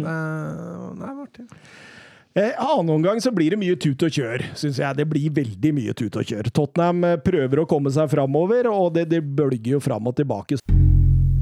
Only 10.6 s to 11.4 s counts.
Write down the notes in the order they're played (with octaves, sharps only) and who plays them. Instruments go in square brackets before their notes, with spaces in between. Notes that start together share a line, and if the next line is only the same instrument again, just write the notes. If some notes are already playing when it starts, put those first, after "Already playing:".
[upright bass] F1 C#3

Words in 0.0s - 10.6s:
Nei, artig. Eh, Annen omgang så blir det mye tut og kjør, syns jeg. Det blir veldig mye tut og kjør. Tottenham eh, prøver å komme seg framover, og det, det bølger jo fram og tilbake